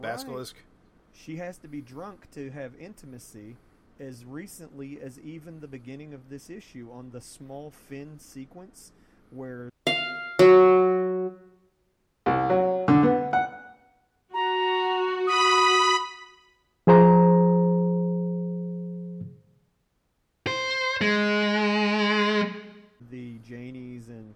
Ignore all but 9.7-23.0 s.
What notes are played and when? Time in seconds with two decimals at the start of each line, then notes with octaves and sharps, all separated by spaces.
9.87 F5
10.39 F#3
12.26 C2
12.50 F#3
12.88 D3
13.03 B3
13.33 F#5
14.34 F#4 A#5
15.27 B5 D#6
16.87 F3 G#4 C5 A#5
20.47 C5
21.02 G#3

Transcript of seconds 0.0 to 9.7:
right. Basilisk? She has to be drunk to have intimacy as recently as even the beginning of this issue on the small fin sequence where